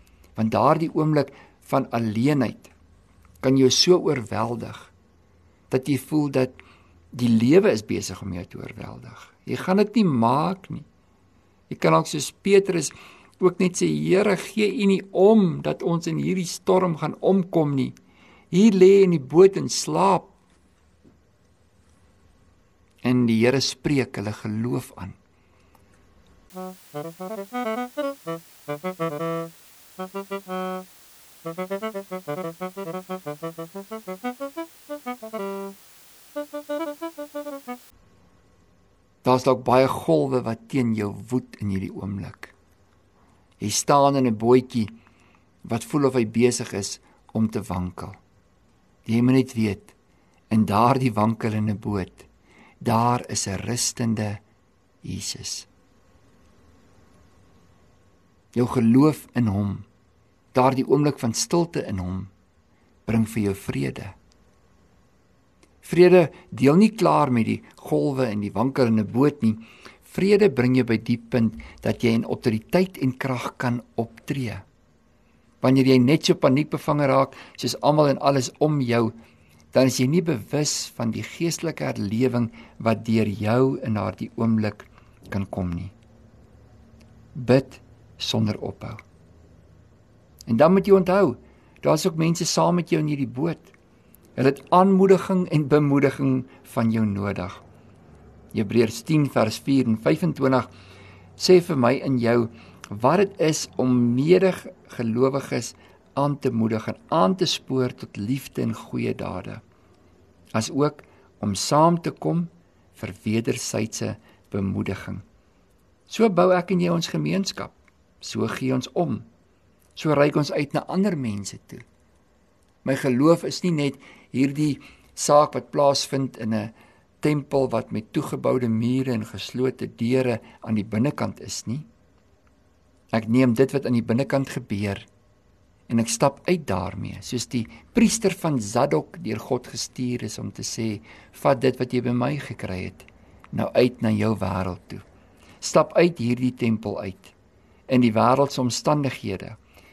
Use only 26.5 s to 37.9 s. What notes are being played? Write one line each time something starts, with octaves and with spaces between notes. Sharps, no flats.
F#3
D3
E3
F#3
A3
G3
B3
A3
B3
D4
C#4
E3
D3
F#3
E3
D3
E3
F#3
G3
G3
F#3
E3
F#3
G3
A3
G3
F#3
D3
F#3
E3
F#3
G3
E3
F#3
F#3
D3
E3
E3
G3
A3
F#3
B3
C#4
E4
D4
B3
A3
A3
G3
D4
D4
D4
E4
D4
E4
D4
D4
D4
C#4
B3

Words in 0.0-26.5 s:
Want daardie oomblik van alleenheid kan jou so oorweldig dat jy voel dat die lewe is besig om jou te oorweldig. Jy gaan dit nie maak nie. Jy kan ook soos Petrus ook net sê Here gee U nie om dat ons in hierdie storm gaan omkom nie. Hier lê in die boot en slaap. En die Here spreek hulle geloof aan.